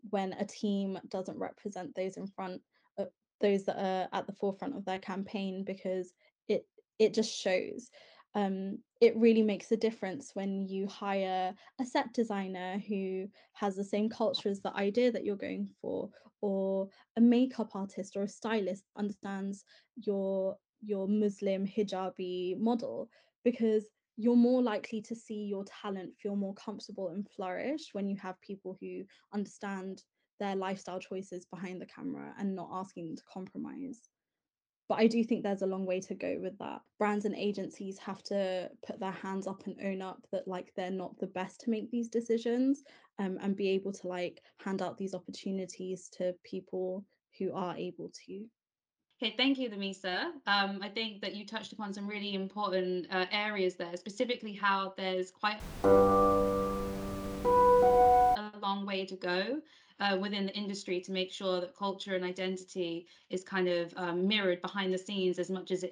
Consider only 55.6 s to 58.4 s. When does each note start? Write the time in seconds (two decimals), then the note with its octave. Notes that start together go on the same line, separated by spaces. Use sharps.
55.84 G2
57.45 B4
57.82 F#5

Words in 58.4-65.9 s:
a long way to go uh, within the industry to make sure that culture and identity is kind of um, mirrored behind the scenes as much as it